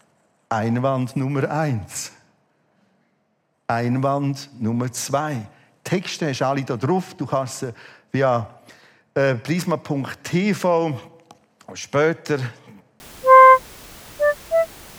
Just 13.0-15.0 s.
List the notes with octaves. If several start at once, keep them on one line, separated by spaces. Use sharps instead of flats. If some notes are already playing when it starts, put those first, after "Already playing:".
C5
D5
E5